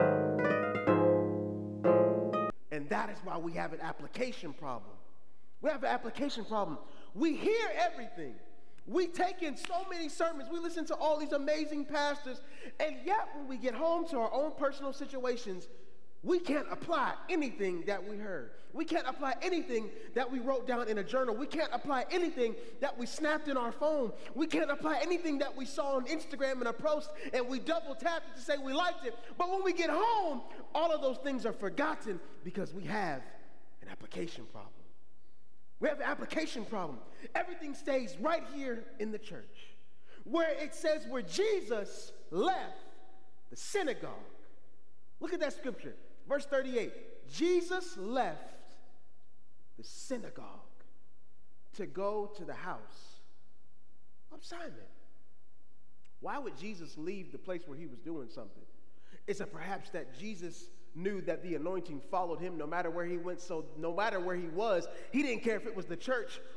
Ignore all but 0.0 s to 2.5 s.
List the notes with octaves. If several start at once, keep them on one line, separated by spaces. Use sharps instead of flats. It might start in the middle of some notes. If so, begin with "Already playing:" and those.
Already playing: G#2 D#3 F#3 A3 B4
B4
D5
D#5
F5
F5
G#2 F3 G#3 E5
A2 F3 G#3
D#5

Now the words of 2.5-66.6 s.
And that is why we have an application problem. We have an application problem. We hear everything. We take in so many sermons. We listen to all these amazing pastors. And yet, when we get home to our own personal situations, we can't apply anything that we heard. We can't apply anything that we wrote down in a journal. We can't apply anything that we snapped in our phone. We can't apply anything that we saw on Instagram in a post and we double tapped it to say we liked it. But when we get home, all of those things are forgotten because we have an application problem. We have an application problem. Everything stays right here in the church where it says where Jesus left the synagogue. Look at that scripture. Verse 38 Jesus left the synagogue to go to the house of Simon. Why would Jesus leave the place where he was doing something? Is it perhaps that Jesus knew that the anointing followed him no matter where he went. So no matter where he was, he didn't care if it was the church